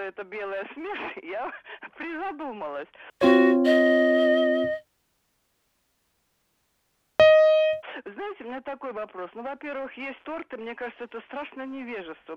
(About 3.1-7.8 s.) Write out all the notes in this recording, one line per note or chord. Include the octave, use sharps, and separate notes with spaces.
C4 F4 F#4 C#5
D#5
D#5